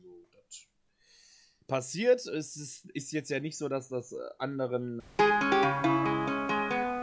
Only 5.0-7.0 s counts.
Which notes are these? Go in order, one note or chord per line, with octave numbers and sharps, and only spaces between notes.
G#3 G#4
C#4
G4
C#3
C#3 E4
G#3
C#4
G#3
B3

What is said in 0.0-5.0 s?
so das passiert. Es ist, ist jetzt ja nicht so, dass das äh, anderen